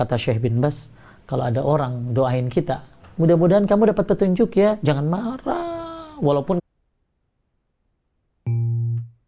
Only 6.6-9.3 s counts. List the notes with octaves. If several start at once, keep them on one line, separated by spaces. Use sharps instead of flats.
A#2